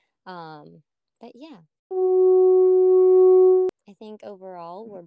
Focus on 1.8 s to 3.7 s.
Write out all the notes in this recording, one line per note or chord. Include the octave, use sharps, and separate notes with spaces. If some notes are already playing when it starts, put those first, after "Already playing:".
F#4